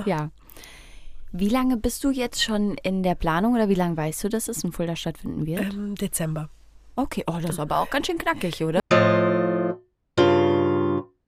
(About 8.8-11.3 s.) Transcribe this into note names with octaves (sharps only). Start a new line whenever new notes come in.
A2 F3 F4 D#5
G2 C#3 F4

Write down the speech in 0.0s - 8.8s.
Ja. Wie lange bist du jetzt schon in der Planung oder wie lange weißt du, dass es in Fulda stattfinden wird? Im Dezember. Okay, oh, das ist aber auch ganz schön knackig, oder?